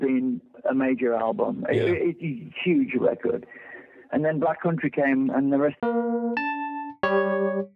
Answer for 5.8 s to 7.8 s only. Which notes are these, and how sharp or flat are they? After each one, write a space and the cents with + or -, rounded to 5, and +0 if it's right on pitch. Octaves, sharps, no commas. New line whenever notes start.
A#3 +0 A#4 +40
D4 -45 A5 +0
G3 +0 G4 +20 C#5 +0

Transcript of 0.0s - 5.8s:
been a major album. Yeah. it- it's a huge record. And then Black Country came, and the rest